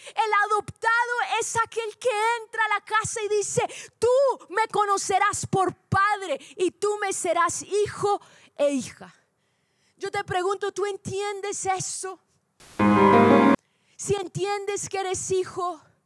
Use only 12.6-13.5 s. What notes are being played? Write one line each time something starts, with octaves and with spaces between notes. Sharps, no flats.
G#2
G3
A#3
C#4